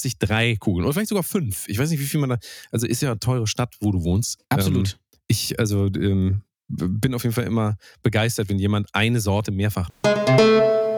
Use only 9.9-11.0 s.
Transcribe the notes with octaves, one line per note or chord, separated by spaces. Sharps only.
G#3
G#3
C3
A3